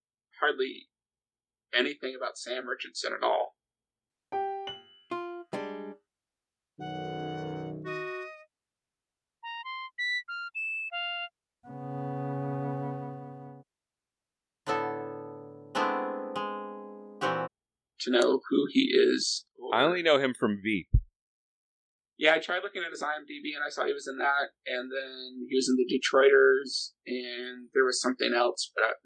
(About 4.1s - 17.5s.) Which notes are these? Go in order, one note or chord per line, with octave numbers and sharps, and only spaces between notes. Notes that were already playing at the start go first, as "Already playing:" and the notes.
G4 G5
F#7
F4
G3 G#3 D4
B1 F#2 D#3 F#5
F#4 D#5
A#5
C6
B6
F6
E7
F5
C#3 B3
A2 D3 B3 E4 A4
G#3 A3 B3 C4 D4 E4
G#3
A#2 E3 C4 F#4 G4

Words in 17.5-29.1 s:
to know who he is. or- I only know him from Veep. Yeah, I tried looking at his IMDb and I saw he was in that, and then he was in the Detroiters, and there was something else, but